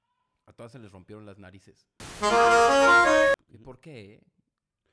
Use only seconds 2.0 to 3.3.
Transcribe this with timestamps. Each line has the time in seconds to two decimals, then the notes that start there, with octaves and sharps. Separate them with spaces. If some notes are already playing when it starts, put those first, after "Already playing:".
2.22 G#3
2.30 A#3 F4
2.37 G#4
2.44 F4
2.49 A#3
2.55 G#4
2.68 C#4
2.81 A#4
2.87 F4
3.05 D#4 C#5